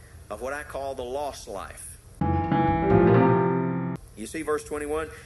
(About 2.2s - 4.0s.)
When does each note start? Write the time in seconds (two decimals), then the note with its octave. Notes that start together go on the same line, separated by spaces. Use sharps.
2.21 F2 E3
2.44 F2
2.51 E3
2.67 G2
2.82 G3
2.90 A2 F3
3.00 G3
3.07 A#2
3.14 C3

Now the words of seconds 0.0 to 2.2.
of what I call the lost life.